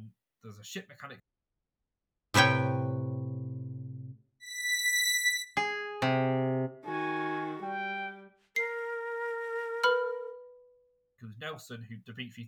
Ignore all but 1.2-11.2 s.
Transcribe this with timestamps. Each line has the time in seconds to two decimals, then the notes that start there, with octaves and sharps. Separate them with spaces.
2.34 A2 C3 B4 C#5 G5
4.40 B6
5.57 G#4
6.02 C3
6.85 D#3 F#4 G#5
7.63 G3 G5
8.56 A#4 C7
9.84 B4 B5 F6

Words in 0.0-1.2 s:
There's a ship mechanic